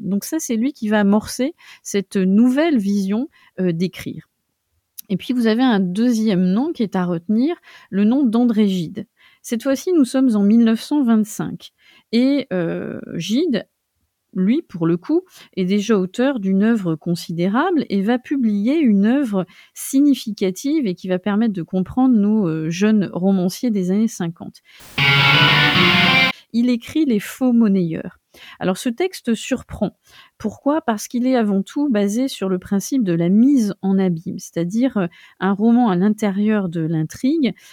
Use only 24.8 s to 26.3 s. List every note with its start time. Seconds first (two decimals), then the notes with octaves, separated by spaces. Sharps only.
24.98 C#3
25.19 C#4 A4
25.31 D3 B4
25.47 D4 F#4
25.76 F#3 F4
26.05 C5 G5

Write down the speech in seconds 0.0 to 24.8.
Donc ça, c'est lui qui va amorcer cette nouvelle vision, heu, d'écrire. Et puis vous avez un deuxième nom qui est à retenir, le nom d'André Gide. Cette fois-ci, nous sommes en 1925 et heu, Gide, lui, pour le coup, est déjà auteur d'une œuvre considérable et va publier une œuvre significative et qui va permettre de comprendre nos, heu, jeunes romanciers des années 50.